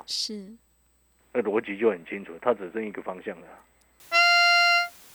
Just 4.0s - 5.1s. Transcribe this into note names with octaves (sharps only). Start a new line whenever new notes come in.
F5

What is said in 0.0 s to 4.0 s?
是，那逻辑就很清楚，它只剩一个方向了。